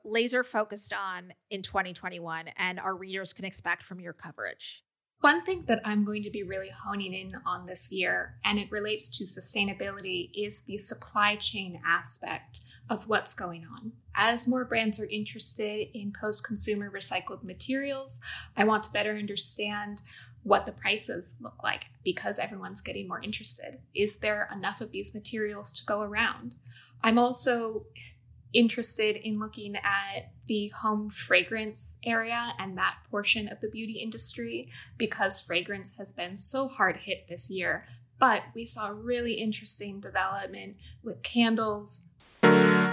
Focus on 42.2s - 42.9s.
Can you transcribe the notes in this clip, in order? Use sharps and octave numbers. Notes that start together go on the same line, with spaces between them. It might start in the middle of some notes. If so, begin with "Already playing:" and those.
D3 F#3 A3 A#4